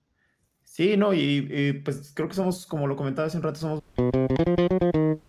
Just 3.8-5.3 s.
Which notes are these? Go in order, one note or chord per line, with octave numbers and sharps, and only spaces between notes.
B2
C3
C3
E3
F3
F3
F#3
F3
D#3